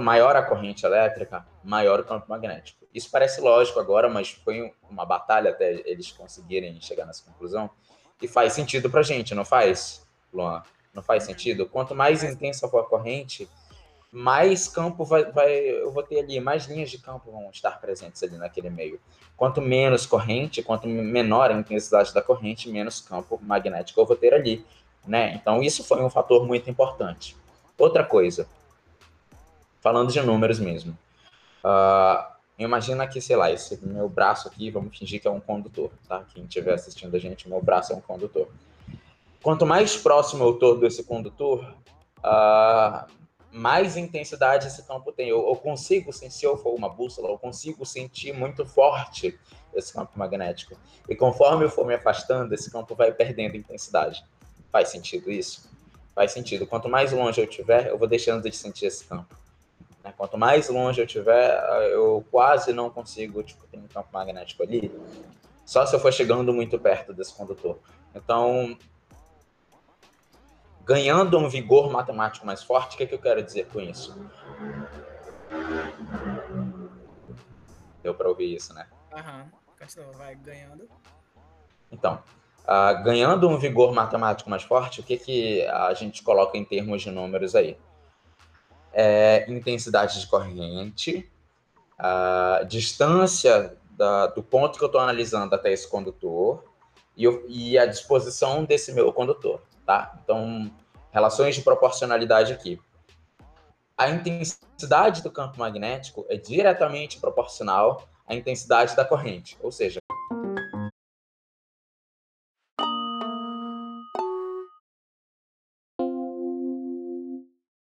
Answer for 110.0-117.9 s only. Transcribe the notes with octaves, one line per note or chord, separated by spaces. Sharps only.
C6
A#3
G3
G#6
G#2
A#3 D4 G5 A#5 D#6 F#7
A3
F#4 F#5 A5
C4 F4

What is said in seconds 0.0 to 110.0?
maior a corrente elétrica, maior o campo magnético. Isso parece lógico agora, mas foi uma batalha até eles conseguirem chegar nessa conclusão. E faz sentido para a gente, não faz, Luan? Não faz sentido? Quanto mais intensa for a corrente, mais campo vai, vai, eu vou ter ali, mais linhas de campo vão estar presentes ali naquele meio. Quanto menos corrente, quanto menor a intensidade da corrente, menos campo magnético eu vou ter ali, né? Então isso foi um fator muito importante. Outra coisa, falando de números mesmo. Uh, imagina que, sei lá, esse meu braço aqui, vamos fingir que é um condutor, tá? Quem estiver assistindo a gente, meu braço é um condutor. Quanto mais próximo eu estou desse condutor, uh, mais intensidade esse campo tem. Eu, eu, consigo, se eu for uma bússola, eu consigo sentir muito forte esse campo magnético. E conforme eu for me afastando, esse campo vai perdendo intensidade. Faz sentido isso? Faz sentido. Quanto mais longe eu estiver, eu vou deixando de sentir esse campo. Né? Quanto mais longe eu tiver, eu quase não consigo, tipo, ter um campo magnético ali, só se eu for chegando muito perto desse condutor. Então, ganhando um vigor matemático mais forte, o que, é que eu quero dizer com isso? Deu para ouvir isso, né? Aham, uhum. vai ganhando. Então, uh, ganhando um vigor matemático mais forte, o que, que a gente coloca em termos de números aí? é, intensidade de corrente, a distância da, do ponto que eu estou analisando até esse condutor e, e, a disposição desse meu condutor, tá? Então, relações de proporcionalidade aqui. A intensidade do campo magnético é diretamente proporcional à intensidade da corrente, ou seja,